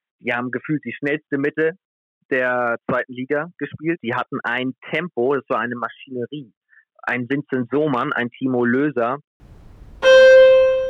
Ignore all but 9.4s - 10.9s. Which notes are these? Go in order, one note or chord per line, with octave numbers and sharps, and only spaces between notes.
C5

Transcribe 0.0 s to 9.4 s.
Die haben gefühlt die schnellste Mitte, der zweiten Liga gespielt. Die hatten ein Tempo, das war eine Maschinerie. Ein Vincent Sohmann, ein Timo Löser,